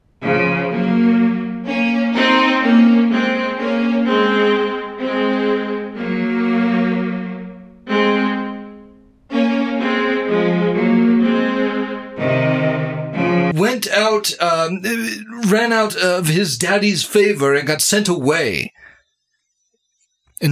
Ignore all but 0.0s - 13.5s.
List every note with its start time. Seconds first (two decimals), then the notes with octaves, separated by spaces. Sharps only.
0.23 C#3 F3
0.71 F#3 A#3
1.67 A#3 C#4
2.14 C4 D#4
2.62 A#3 C#4
3.10 G#3 C4
3.58 A#3 C#4
4.05 G#3 C4
5.01 G#3 C4
5.96 F#3 A#3
7.88 G#3 C4
9.31 A#3 C#4
9.79 G#3 C4
10.27 F3 G#3
10.75 F#3 A#3
11.22 G#3 C4
12.19 C3 D#3
13.14 C#3 F3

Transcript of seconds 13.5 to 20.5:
went out, um, ran out of his daddy's favor and got sent away. And